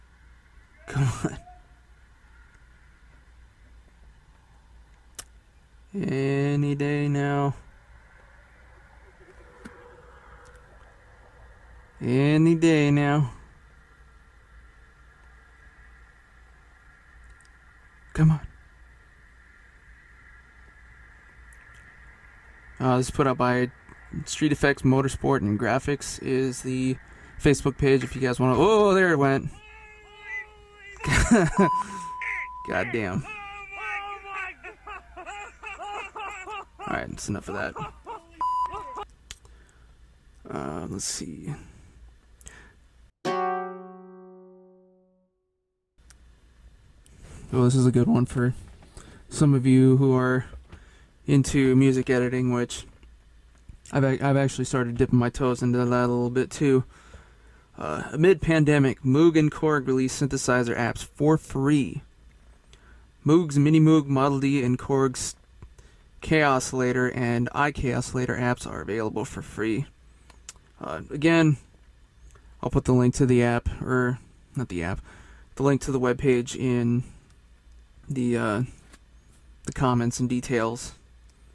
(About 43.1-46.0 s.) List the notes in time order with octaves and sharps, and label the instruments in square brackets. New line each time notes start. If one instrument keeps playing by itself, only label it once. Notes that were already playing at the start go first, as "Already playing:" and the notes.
[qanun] F#3 F#4 G4